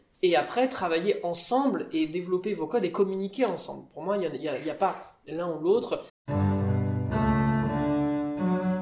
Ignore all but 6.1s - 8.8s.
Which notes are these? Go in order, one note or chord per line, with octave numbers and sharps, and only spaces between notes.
G2 D3
B2
C#2 A3
D3
F#3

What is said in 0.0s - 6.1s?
et après travailler ensemble et développer vos codes et communiquer ensemble. Pour moi, il y a, y a- y a pas l'un ou l'autre.